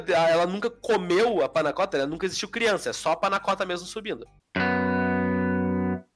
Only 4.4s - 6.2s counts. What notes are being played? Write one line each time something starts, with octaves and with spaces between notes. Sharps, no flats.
F#2 B3